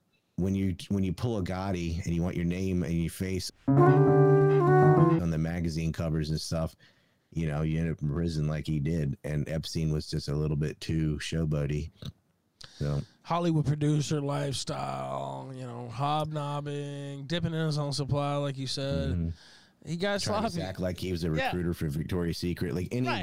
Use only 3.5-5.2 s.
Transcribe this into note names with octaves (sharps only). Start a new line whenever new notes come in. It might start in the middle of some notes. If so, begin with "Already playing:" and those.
C#3
D3 F4
C#3 F#4
G4
D3
F4
D3 F#4
D#3
E3 F4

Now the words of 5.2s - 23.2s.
on the magazine covers and stuff, you know, you end up in prison like he did. And Epstein was just a little bit too showboaty. So Hollywood producer lifestyle, you know, hobnobbing, dipping in his own supply, like you said. Mm-hmm. He got trying to sloppy. act like he was a Yeah. recruiter for Victoria's Secret. Like any Right.